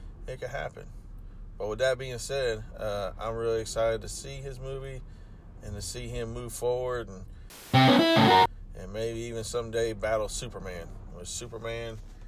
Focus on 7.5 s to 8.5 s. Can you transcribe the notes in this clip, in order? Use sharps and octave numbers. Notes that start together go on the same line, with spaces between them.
C3
B3 C#4
E4
A2 C#3
F#4 A#4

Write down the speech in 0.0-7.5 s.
it could happen. But with that being said, uh, I'm really excited to see his movie and to see him move forward and